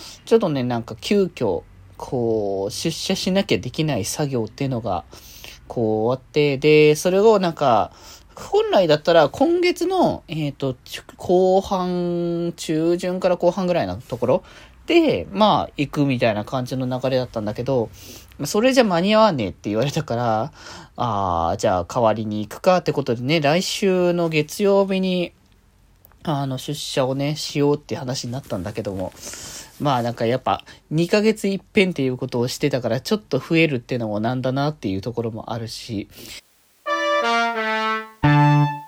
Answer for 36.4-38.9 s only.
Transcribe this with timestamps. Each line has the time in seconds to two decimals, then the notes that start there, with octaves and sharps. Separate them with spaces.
36.87 E4 D5
37.22 A#3
37.54 A3
38.24 D3 A5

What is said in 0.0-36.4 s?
ちょっとね、なんか急遽、こう、出社しなきゃできない作業っていうのが、こう終わって、で、それをなんか、本来だったら今月の、えっ、ー、と、後半、中旬から後半ぐらいのところで、まあ、行くみたいな感じの流れだったんだけど、それじゃ間に合わねえって言われたから、ああ、じゃあ代わりに行くかってことでね、来週の月曜日に、あの、出社をね、しようって話になったんだけども、まあなんかやっぱ2ヶ月一遍っていうことをしてたからちょっと増えるってのもなんだなっていうところもあるし、